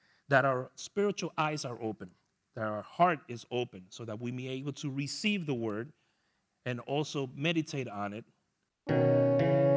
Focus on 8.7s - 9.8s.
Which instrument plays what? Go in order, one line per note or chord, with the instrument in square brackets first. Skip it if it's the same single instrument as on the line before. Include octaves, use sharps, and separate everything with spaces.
[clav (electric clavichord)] B2 D#3 [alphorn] C#4
[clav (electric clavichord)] C#3 E3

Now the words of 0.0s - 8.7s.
that our spiritual eyes are open, that our heart is open, so that we may be able to receive the word and also meditate on it.